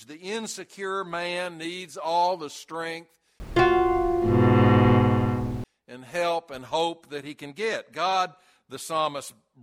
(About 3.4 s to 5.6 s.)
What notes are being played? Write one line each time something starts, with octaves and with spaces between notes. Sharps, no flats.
F4 F#4
G#2 B2